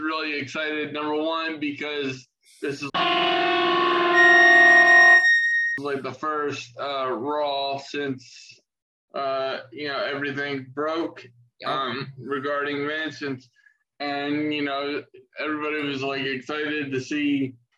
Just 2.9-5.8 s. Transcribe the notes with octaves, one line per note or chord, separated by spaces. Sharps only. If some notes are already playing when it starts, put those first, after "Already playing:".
F4 F#4
A#6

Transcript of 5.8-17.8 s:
like the first uh, Raw since uh, you know everything broke um, regarding Vince, and and you know everybody was like excited to see